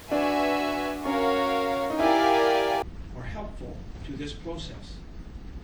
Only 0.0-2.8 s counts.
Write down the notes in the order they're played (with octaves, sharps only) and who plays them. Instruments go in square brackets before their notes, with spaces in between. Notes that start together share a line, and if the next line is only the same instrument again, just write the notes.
[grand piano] D4 [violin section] F#4 B4 E5 G#5
[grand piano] C#4 [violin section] F#4 A#4 C#5 F5
[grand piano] D#4
[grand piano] E4 [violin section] G4 A#4 D5 F5 G#5